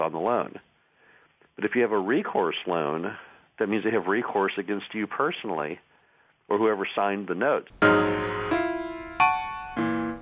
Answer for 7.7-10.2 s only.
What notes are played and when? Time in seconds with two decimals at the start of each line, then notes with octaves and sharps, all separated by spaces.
7.82 A#1 G#2 F#3 G#3 D#4 F6
8.51 E4 F4
9.20 F#5 A5 C#6 D7 D#7
9.77 A#2 E3